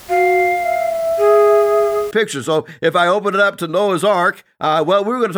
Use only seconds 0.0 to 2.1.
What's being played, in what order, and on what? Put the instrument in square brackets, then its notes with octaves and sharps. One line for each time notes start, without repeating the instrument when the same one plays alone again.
[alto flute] F#4 [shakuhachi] F5
[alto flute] E5
[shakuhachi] G#4